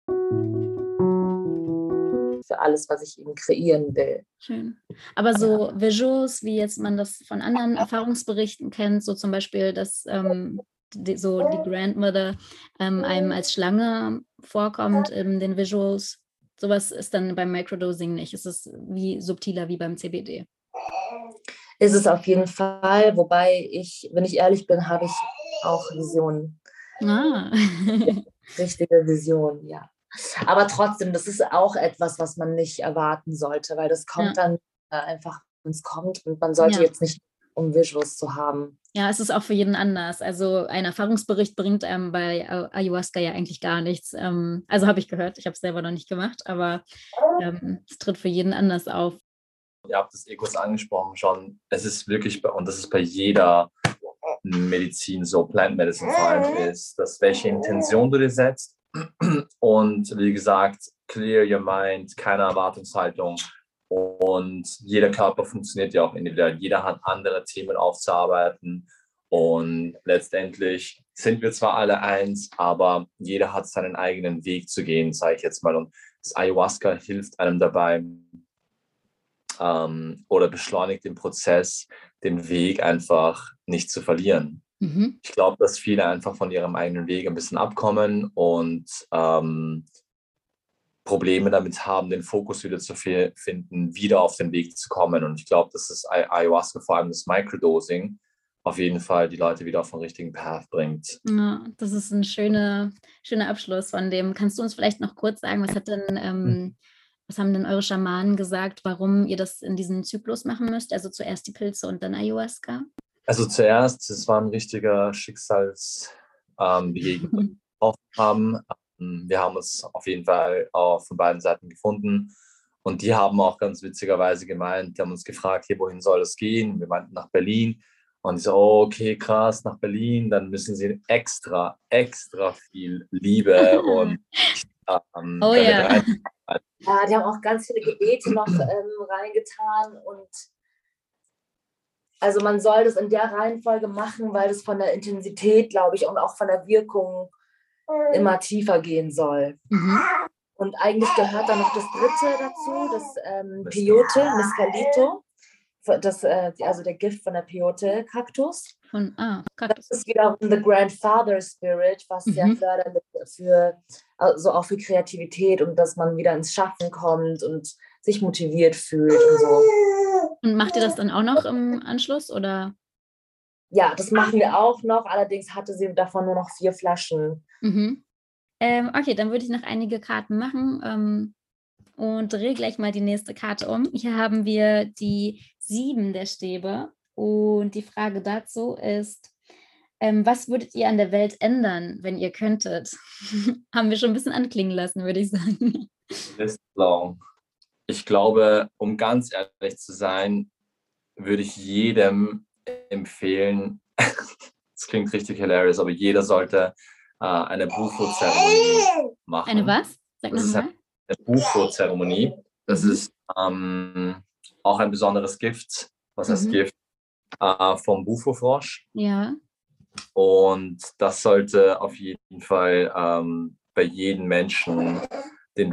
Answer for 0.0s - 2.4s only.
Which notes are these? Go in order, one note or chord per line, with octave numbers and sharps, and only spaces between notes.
F#4
A2
F#4
F#4
F#3
F#4
E3
E3
F#4
B3